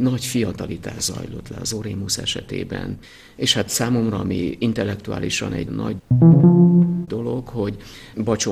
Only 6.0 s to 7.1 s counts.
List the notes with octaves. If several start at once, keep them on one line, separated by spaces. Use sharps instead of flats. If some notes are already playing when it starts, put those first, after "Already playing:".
B2
E3
C#3
F3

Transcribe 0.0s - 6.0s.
nagy fiatalitás zajlott le az Orémus esetében, és hát számomra, ami intellektuálisan egy nagy